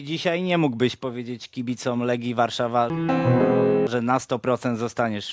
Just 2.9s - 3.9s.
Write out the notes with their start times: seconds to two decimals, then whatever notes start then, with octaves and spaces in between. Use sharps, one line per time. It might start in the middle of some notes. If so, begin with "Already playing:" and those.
Already playing: E3
3.09 C4
3.24 B2
3.40 G#3